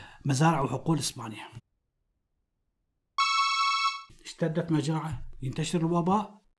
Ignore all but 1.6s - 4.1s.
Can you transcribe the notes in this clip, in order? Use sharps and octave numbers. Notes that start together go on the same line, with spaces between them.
C#6 E6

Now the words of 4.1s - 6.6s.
اشتدت مجاعة ينتشر الوباء